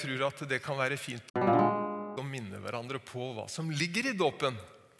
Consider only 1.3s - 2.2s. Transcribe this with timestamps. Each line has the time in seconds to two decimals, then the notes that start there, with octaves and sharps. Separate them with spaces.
1.36 B2
1.41 G3
1.47 A#2
1.53 D3
1.59 G#3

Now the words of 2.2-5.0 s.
å minne hverandre på hva som ligger i dåpen.